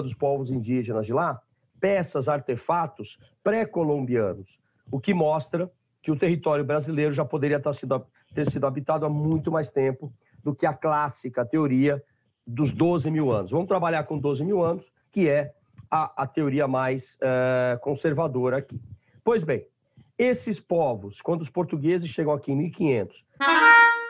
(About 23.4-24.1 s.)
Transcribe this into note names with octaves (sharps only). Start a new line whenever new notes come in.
C#4
E4
D#4
A#4